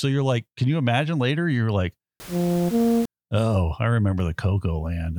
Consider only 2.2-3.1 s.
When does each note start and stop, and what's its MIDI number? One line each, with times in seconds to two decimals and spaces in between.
2.31 2.67 53
2.71 3.03 58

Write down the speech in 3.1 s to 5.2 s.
oh, I remember the Coco land.